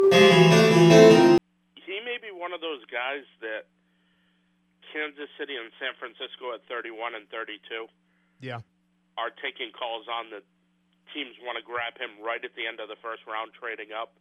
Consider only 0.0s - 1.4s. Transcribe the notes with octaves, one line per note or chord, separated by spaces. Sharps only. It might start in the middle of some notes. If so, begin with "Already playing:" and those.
Already playing: G4
F3 G#3
E3 F#4 G4
A3 D4
E3 F4 F#4
A3 C4 E4
D#3 F4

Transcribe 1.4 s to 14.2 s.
He may be one of those guys that Kansas City and San Francisco at 31 and 32. Yeah. Are taking calls on that teams want to grab him right at the end of the first round, trading up.